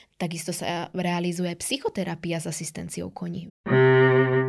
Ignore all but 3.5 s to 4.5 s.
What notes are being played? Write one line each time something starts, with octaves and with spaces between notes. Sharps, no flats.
C3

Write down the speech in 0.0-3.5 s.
Takisto sa realizuje psychoterapia s asistenciou koní.